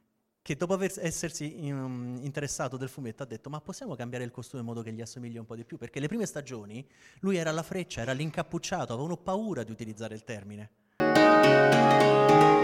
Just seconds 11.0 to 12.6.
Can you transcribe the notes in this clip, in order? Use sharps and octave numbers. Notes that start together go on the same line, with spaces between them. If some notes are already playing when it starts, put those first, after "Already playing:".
Already playing: D#3 A#3 F#4 G#4 C#5
G#3 D#4
C#3 F#4
A#3 G#4
D#5
G#3 C#5
D#3 G#4
A#4